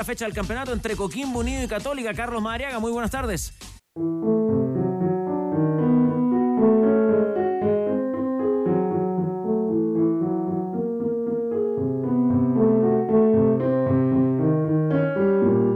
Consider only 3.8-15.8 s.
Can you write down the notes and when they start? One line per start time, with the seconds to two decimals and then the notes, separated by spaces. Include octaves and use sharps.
3.96 E3
4.22 A3
4.49 C3
4.75 F#3
5.01 F#3
5.27 D4
5.52 D#3
5.78 B3
6.05 B3
6.31 F#4
6.57 A3
6.83 C#4
7.09 G#3
7.35 F#4
7.61 G#3
7.86 C4
8.14 C4
8.39 G#4
8.66 F#3
8.91 F#3
9.18 F#3
9.44 A3
9.69 E3
9.95 E3
10.21 F#3
10.47 F#3
10.73 A#3
11.00 A#3
11.26 A#3
11.51 G#4
11.77 C3
12.03 B3
12.30 C3
12.55 A3
12.82 F#4
13.09 A3
13.33 C3
13.60 C4
13.86 C3
14.12 C3
14.39 D#3
14.64 D#3
14.90 C#4
15.16 G3
15.42 A#2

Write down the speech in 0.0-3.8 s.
fecha del campeonato entre Coquimbo Unido y Católica. Carlos Madariaga, muy buenas tardes.